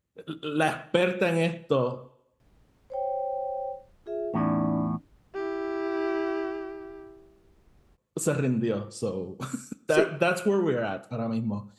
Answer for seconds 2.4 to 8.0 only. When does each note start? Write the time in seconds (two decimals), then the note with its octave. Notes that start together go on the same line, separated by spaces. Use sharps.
2.90 C5 C#5 G5
4.06 F4 G#4 E5
4.34 E2 A2 C#4 D#4 D5
5.35 E4 G4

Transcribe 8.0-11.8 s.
se rindió. So, that's where we're at ahora mismo.